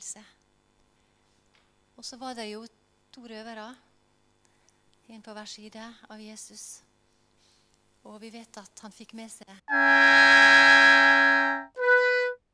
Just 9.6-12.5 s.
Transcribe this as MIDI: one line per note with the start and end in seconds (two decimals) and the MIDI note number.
9.71 11.64 61
9.71 11.64 76
9.71 11.64 79
9.71 11.64 80
9.71 11.64 82
11.79 12.28 71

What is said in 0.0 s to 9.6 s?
seg. Og så var det jo to røvere en på hver side av Jesus. Og vi vet at han fikk med seg